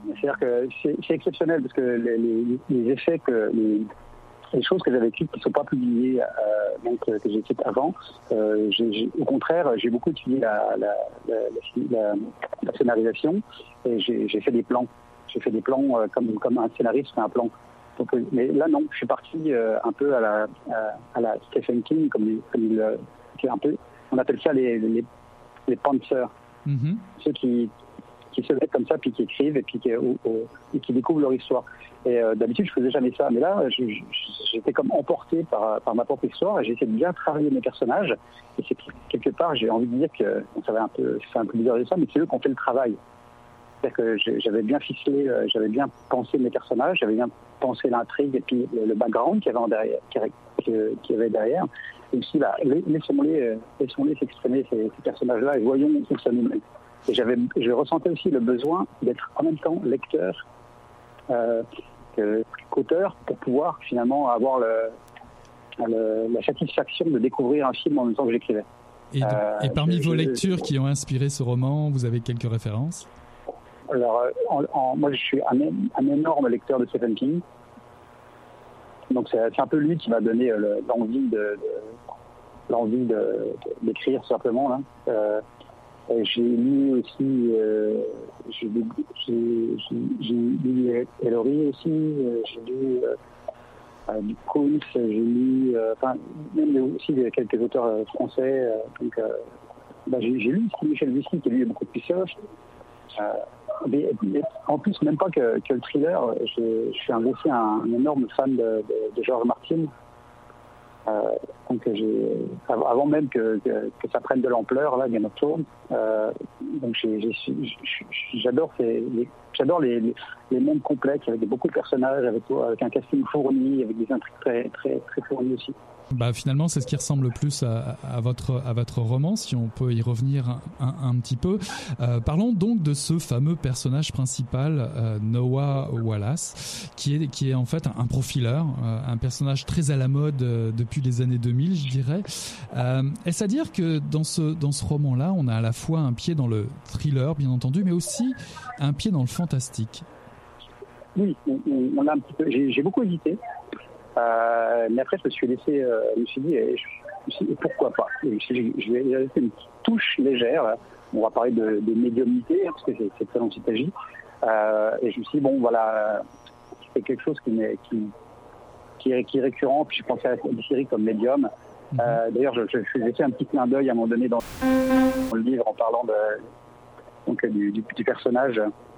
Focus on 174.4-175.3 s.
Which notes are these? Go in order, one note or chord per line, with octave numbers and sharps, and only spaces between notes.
C4
C4